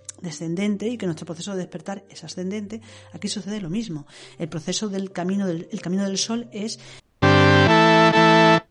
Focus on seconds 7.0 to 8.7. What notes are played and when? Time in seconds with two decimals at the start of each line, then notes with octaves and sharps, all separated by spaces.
7.22 G2 D3 C4 G4
7.66 E3 A3 E4 A4
8.12 E3 A3 E4 A4